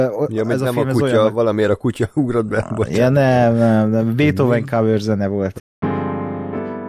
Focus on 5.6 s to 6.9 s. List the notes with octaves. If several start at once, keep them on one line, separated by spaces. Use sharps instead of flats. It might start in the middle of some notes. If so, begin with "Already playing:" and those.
G2 D3 F3 G#3 C4
G3 B3 E4 A4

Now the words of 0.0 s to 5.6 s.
ja, ez a nem a kutya, olyan, valamiért a kutya ugrott be. Bocsánat. Ja nem, nem, nem. Beethoven cover zene volt.